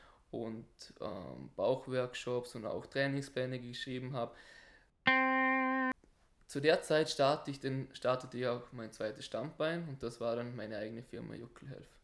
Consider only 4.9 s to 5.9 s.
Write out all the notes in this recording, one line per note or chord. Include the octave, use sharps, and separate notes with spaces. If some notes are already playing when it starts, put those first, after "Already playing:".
C4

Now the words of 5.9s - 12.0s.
Zu der Zeit startete ich, den, startete ich auch mein zweites Standbein und das war dann meine eigene Firma Juckel Health.